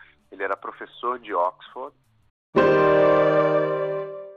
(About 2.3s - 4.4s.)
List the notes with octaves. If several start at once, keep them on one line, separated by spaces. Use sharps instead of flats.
D#3 G3 C5 D5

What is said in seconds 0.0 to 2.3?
Ele era professor de Oxford,